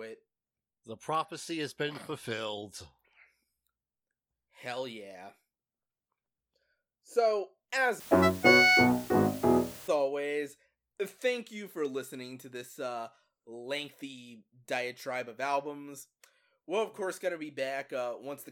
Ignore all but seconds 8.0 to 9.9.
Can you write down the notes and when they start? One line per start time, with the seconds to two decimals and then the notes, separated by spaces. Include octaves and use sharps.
8.11 F#2 F#3 C#4 E4
8.22 E5
8.44 B2 B3 F#4 C#5 F#5
8.77 B1 B2 B3 F#4
9.10 G#1 G#2 G#3 B3 F#4
9.43 E2 B2 F#3 E4 G#4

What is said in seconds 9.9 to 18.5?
always, thank you for listening to this uh lengthy diatribe of albums. We're of course going to be back uh, once the